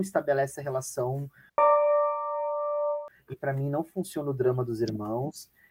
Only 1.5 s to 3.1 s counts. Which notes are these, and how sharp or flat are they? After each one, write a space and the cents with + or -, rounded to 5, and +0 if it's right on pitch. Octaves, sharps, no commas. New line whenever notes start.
D5 +0 A#5 -25 D6 +0